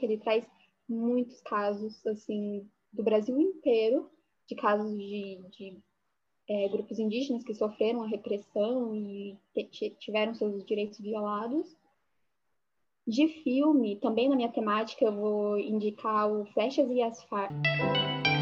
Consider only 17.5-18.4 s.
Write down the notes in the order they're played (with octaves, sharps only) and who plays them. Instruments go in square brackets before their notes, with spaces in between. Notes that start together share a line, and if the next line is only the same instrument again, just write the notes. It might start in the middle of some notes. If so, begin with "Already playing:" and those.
Already playing: [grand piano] D3
[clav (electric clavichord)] E5
[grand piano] G3 C4 E4 B4
[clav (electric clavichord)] F#5
[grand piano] D3 [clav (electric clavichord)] G5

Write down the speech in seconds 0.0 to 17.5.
ele traz muitos casos, assim, do Brasil inteiro, de casos de, de é, grupos indígenas que sofreram a repressão e tiveram seus direitos violados. De filme, também na minha temática, eu vou indicar o Flechas e, as